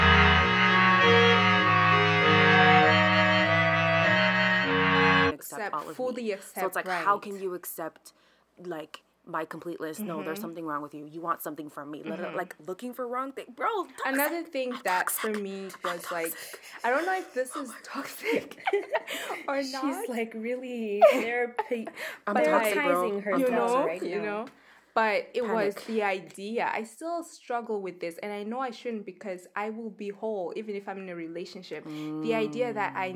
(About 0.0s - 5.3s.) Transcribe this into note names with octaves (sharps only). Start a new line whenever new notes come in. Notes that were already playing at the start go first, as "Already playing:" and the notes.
Already playing: E2 D#3 F#3 G#4
A#2 F#3
F#4
G#2 F#3 A#4
G#4
G#2 E3 F#4
G#4
G#2 D#3 F#3
F#5
G#2 F#3 D#5
D#5
G#2 E3 E5
E5
A#2 F#3 D#5
D#5
F#2 D#3 F#3
G#5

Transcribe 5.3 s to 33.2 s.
accept, Accept- all of fully me. so it's like how can you accept like my completeness? No, there's mm-hmm. something wrong with you. You want something from me. It- mm-hmm. Like looking for wrong thing, bro. toxic. Another thing that for me was like, I don't know if this is oh toxic or not. She's like really therapy, I'm toxic, bro. I'm you know, right you now. know. But it was the idea. I still struggle with this, and I know I shouldn't because I will be whole even if I'm in a relationship. The idea that I mm.